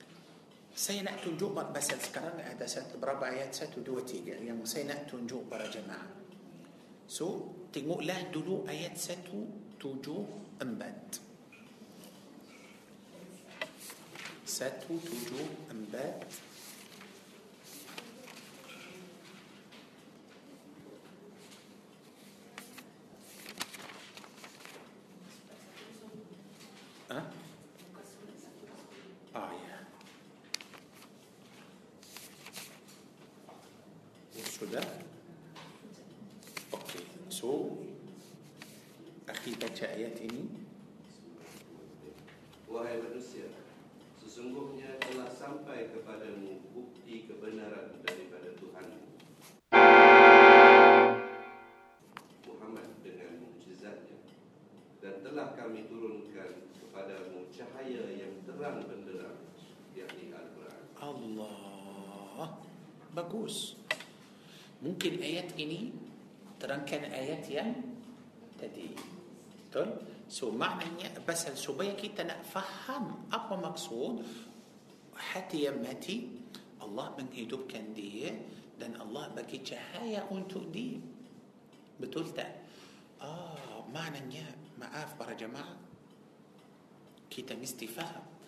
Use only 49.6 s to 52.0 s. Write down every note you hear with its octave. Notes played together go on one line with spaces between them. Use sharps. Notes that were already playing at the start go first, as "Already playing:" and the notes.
A#2 A3 B3 C#4 F4 G4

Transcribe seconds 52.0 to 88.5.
Muhammad dengan mukjizatnya dan telah kami turunkan kepadamu cahaya yang terang benderang yakni Al-Quran. Allah. Bagus. Mungkin ayat ini terangkan ayat yang tadi. Betul? So maknanya pasal supaya kita nak faham apa maksud hati yang mati Allah menghidupkan dia dan Allah bagi cahaya untuk dia. Betul tak? Ah, maknanya maaf para jemaah kita mesti faham